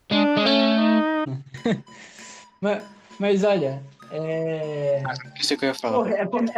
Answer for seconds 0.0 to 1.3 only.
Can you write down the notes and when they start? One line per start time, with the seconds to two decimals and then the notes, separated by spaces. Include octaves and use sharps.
0.12 G#3 D4
0.37 G#3
0.46 A3 C#4
0.81 D#4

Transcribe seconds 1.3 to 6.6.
né? mas, mas olha, é... isso que eu ia falar. Porra, é